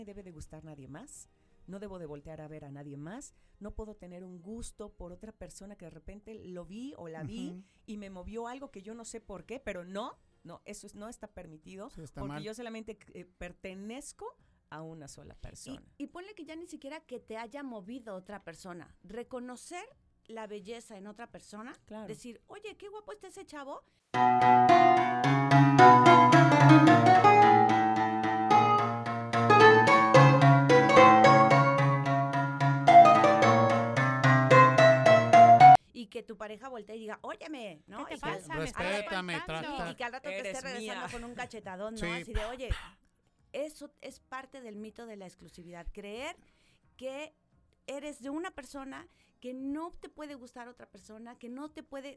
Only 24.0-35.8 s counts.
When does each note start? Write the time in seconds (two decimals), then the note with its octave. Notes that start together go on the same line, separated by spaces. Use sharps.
24.14 B2
24.41 B2
24.69 B2 F4
24.97 B2
25.24 C#3
25.51 C#3
25.78 B2 F#4
26.06 B2 F4
26.32 C#3 E4
26.52 D4
26.60 C#3
26.69 D#4
26.87 A#2 F4
27.06 F#4
27.15 A#2
27.24 G#4
27.42 A2
27.69 A2
27.96 A2
28.23 A2
28.50 A#2 G#4
28.78 A#2
29.06 A#2
29.33 A#2
29.50 G#4
29.60 A2 A4
29.87 A2 C#5
30.14 C#3 C5
30.41 C#3
30.69 A2 B4
30.89 C#5
30.96 A2 C5
31.24 C#3 C#5
31.50 C#3 C#5
31.78 C#3
32.06 C#3
32.33 C#3
32.60 C#3
32.87 A2 F5
33.05 D#5
33.15 A2
33.24 D5
33.42 A#2 C#5
33.70 A#2
33.96 C3
34.24 C3
34.51 C3 C5
34.78 C3 E5
35.06 A#2 E5
35.33 A#2 F5
35.60 C#3 F#5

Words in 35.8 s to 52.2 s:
y que tu pareja voltee y diga, óyeme, ¿no? ¿Qué te pasa? Respétame, Y, que al rato te esté regresando con un cachetadón, ¿no? Así de, oye, eso es parte del mito de la exclusividad. Creer que eres de una persona que no te puede gustar otra persona, que no te puede,